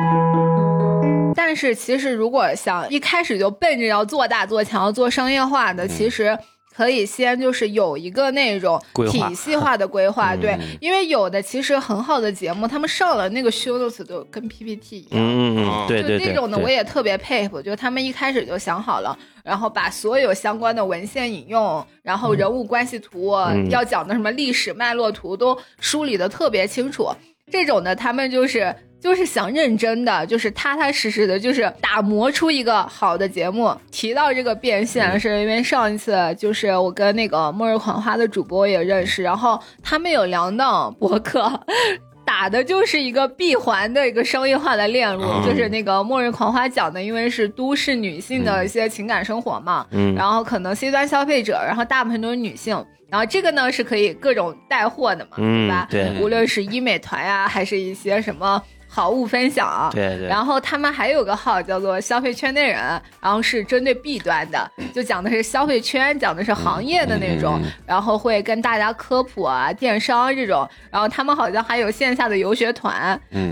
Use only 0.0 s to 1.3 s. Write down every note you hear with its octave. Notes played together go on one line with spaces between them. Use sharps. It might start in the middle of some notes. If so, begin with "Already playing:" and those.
Already playing: E3 G#5 B5
E3
E3
G#3
G#3
D4